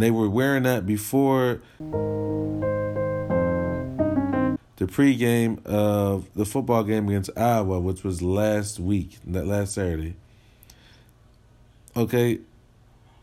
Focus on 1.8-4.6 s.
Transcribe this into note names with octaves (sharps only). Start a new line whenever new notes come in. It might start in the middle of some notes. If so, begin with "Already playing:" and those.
Already playing: D#3
G#2 A#4
D#3
G#2 C5
D#3 C5
F2 C5
C3
G2 D#4
C#4
D#3 C4